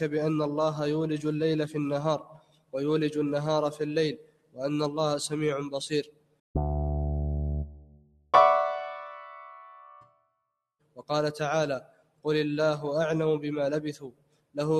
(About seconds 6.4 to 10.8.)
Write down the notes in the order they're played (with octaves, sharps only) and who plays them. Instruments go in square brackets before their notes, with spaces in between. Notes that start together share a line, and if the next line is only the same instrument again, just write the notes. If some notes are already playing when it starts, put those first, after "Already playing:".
[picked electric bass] D2
[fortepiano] D5 E5 F#5 B5 C#6 D6